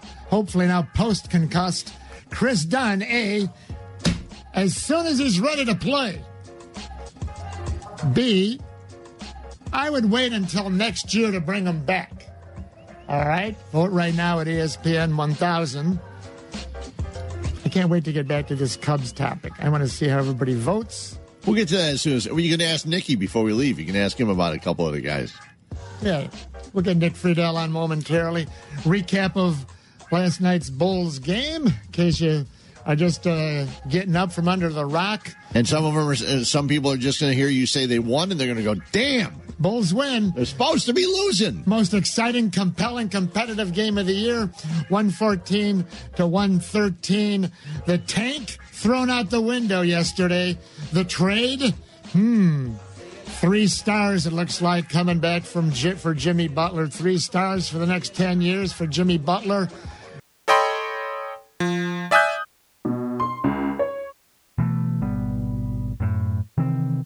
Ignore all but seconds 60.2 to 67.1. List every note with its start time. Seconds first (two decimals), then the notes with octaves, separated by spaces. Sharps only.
60.48 A4 C#5 D#5 G5 B5 C6
61.60 F3
62.11 D5 E5 G#5 D#6 F#6 G6
62.85 B2
63.20 C6
63.44 C#2
63.79 C#5
64.58 B2 E3 G#3 A3
65.01 G#1 B2 G3 B3
66.00 F#2 A2
66.58 C3 D#3 E3 C4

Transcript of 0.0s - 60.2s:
hopefully now post concussed, Kris Dunn, A, as soon as he's ready to play. B, I would wait until next year to bring him back. All right. Vote right now at ESPN 1000. Can't wait to get back to this Cubs topic. I want to see how everybody votes. We'll get to that as soon as. Well, you can ask Nicky before we leave. You can ask him about a couple of the guys. Yeah. We'll get Nick Friedell on momentarily. Recap of last night's Bulls game, in case you are just uh, getting up from under the rock. And some of them, are, uh, some people are just going to hear you say they won, and they're going to go, "Damn, Bulls win. they're supposed to be losing." Most exciting, compelling, competitive game of the year. 114 to 113. The tank thrown out the window yesterday. The trade, hmm. Three stars, it looks like, coming back from J- for Jimmy Butler. Three stars for the next 10 years for Jimmy Butler.